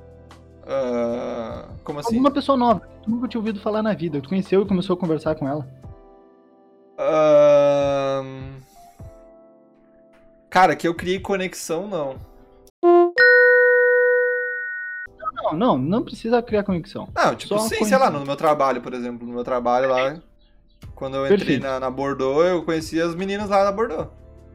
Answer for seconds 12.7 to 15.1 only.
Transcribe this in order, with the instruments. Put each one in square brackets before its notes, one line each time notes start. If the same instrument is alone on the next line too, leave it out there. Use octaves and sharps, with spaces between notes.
[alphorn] F4
[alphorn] B4 [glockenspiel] F#6 A#6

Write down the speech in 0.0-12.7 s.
Ah, como assim? Alguma pessoa nova que tu nunca tinha ouvido falar na vida. Tu conheceu e começou a conversar com ela. Cara, que eu criei conexão, não.